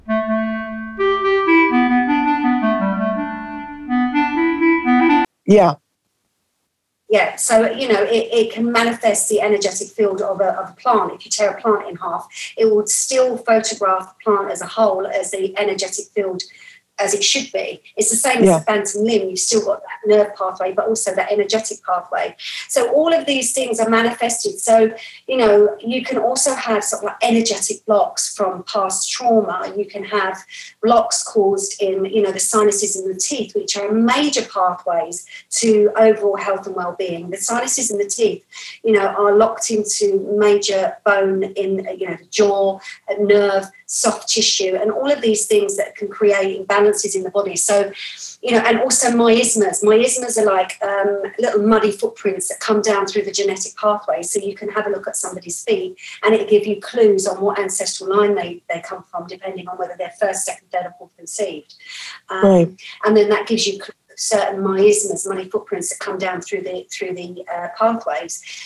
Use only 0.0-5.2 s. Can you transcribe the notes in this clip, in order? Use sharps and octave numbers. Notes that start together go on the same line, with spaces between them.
A3
A3
G4
G4
E4
B3
B3
D4
D4
B3
A3
G3
A3
D4
B3
D4
E4
E4
B3
E4
D4